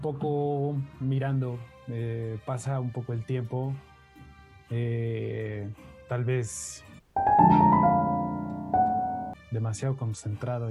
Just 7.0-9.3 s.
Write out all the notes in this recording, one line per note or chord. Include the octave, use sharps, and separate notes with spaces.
G5
G#5
F2 D3 F3 G#3 A5
A#5
A#5
B5
F5
F#5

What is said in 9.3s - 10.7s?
demasiado concentrado